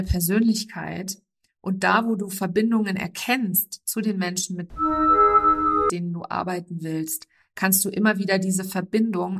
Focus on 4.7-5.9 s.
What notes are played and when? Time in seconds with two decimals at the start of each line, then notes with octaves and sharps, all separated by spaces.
4.78 D#4 E6
5.09 G#4 B4
5.41 D#4 E6
5.62 D#6
5.71 G#4 B4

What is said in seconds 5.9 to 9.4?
denen du arbeiten willst, kannst du immer wieder diese Verbindung